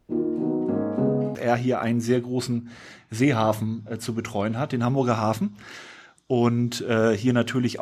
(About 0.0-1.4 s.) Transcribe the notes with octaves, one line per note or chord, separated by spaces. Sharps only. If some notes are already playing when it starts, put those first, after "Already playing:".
D#2 D#3 A#3 F4
D#3 F#3 B3
G#2 D#3 A#3 C#4
C#3 G#3 B3